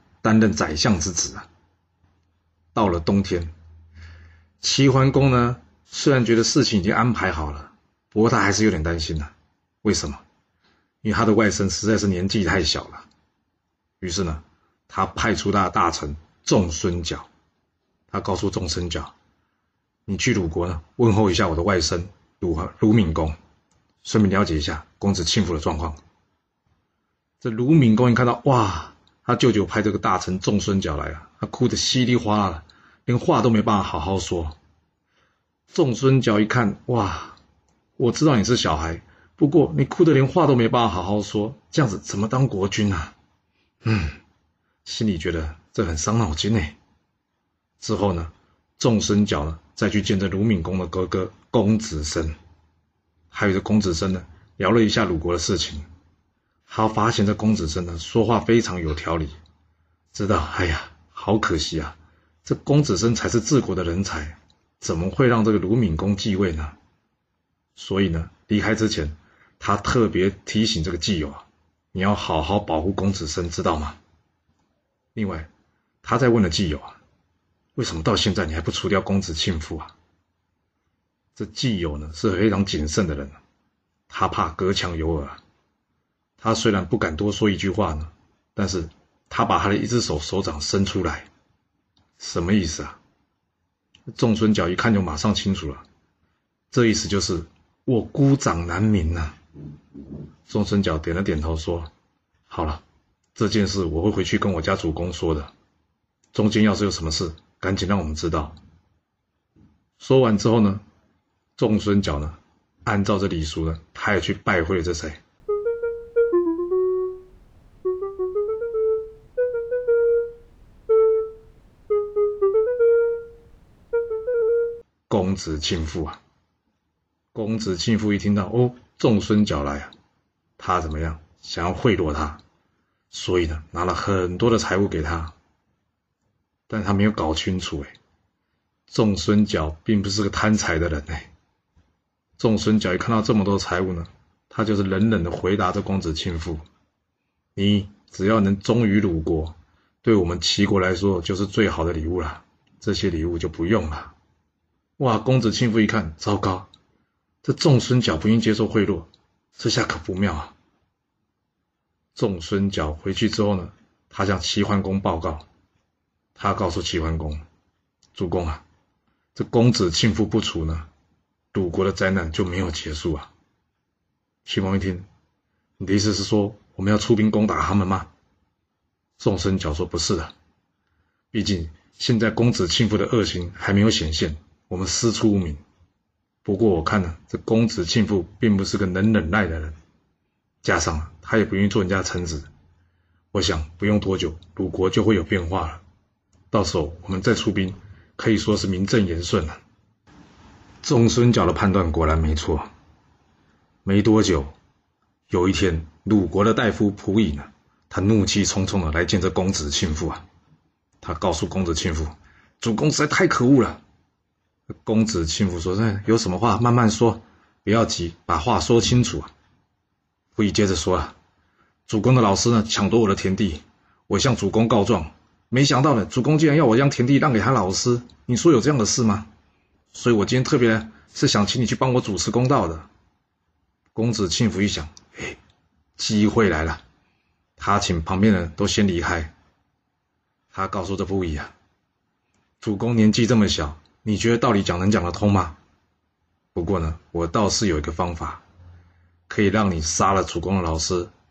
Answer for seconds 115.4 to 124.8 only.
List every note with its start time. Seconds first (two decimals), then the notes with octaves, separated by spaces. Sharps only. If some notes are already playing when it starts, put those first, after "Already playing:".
115.48 G#4
115.65 A#4
115.82 A#4
116.16 A#4
116.32 F4
116.46 E4
116.58 F4
116.71 F#4
117.85 F#4
118.01 G4
118.19 F#4
118.35 G#4
118.48 A4
118.61 A#4
118.74 A4
119.37 B4
119.54 A#4
119.71 B4
119.87 A#4
120.89 A4
121.90 G#4
122.16 G#4
122.41 G4
122.54 A4
122.66 B4
122.79 A#4
123.93 A#4
124.10 A4
124.27 B4
124.34 A#4
124.42 A4
124.48 A#4